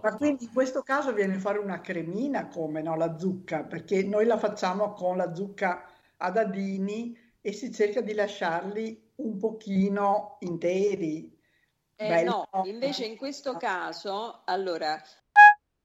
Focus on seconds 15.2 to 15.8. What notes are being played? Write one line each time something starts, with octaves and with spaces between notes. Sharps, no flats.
G#5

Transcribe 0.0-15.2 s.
Ma quindi in questo caso viene a fare una cremina come no, la zucca, perché noi la facciamo con la zucca a dadini e si cerca di lasciarli un pochino interi. Eh, no, invece in questo caso, allora,